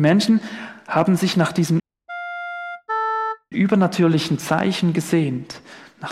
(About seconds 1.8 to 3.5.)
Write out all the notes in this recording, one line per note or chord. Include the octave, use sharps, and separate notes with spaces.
F5
A4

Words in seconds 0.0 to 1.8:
Menschen haben sich nach diesen